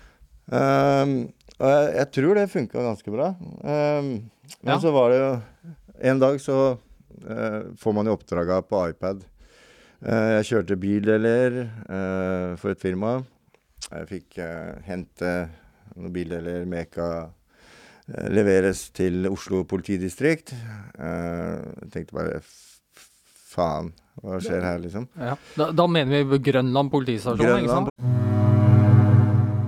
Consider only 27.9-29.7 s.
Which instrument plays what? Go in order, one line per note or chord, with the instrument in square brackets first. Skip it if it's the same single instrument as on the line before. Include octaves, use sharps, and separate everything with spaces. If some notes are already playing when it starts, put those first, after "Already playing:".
[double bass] G#2 B2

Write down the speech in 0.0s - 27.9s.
Og jeg, jeg tror det funka ganske bra. Men Ja. så var det jo En dag så eh, får man jo oppdraga på iPad. Eh, jeg kjørte bildeler eh, for et firma. Jeg fikk eh, hente noen bildeler Meka eh, leveres til Oslo politidistrikt. Eh, jeg tenkte bare faen, hva skjer her, liksom? Ja. Da, da mener vi Grønland politistasjon, Grønland sant?